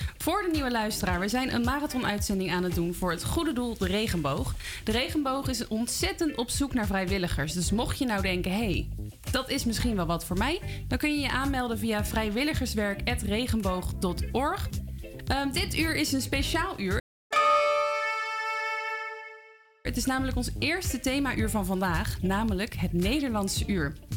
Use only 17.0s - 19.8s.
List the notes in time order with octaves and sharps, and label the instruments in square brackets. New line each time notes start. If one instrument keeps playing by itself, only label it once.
[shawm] A4 [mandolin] D5 D#6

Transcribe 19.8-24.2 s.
Het is namelijk ons eerste themauur van vandaag, namelijk het Nederlandse uur.